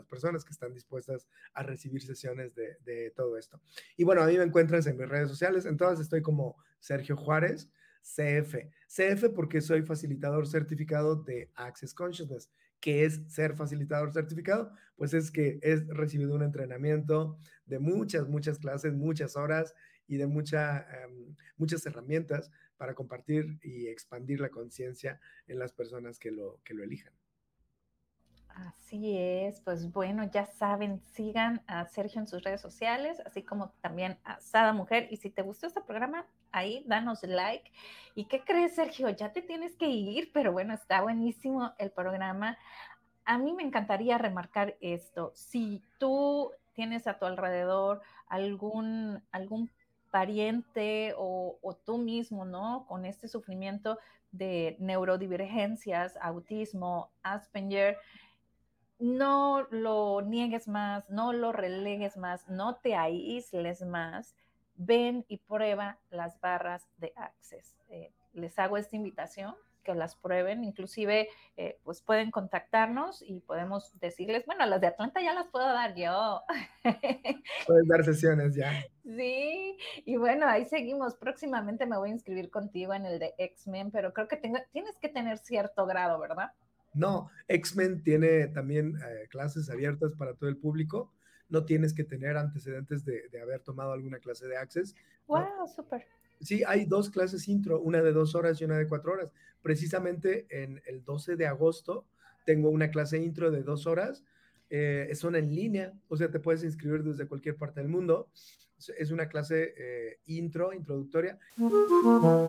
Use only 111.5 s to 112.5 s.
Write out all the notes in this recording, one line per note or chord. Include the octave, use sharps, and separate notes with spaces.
A#3
G#4
F4
A#3
E3